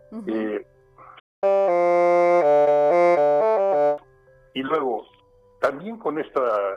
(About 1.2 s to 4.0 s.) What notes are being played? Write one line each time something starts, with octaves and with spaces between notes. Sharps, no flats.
G3
F3
D3
D3
F3
D3
A3
G3
D3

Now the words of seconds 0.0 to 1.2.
Eh,